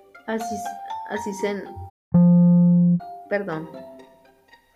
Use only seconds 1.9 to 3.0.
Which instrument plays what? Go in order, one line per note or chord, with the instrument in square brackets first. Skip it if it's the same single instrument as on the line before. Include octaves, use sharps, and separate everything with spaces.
[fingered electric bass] F3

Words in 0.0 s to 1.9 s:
Así, se,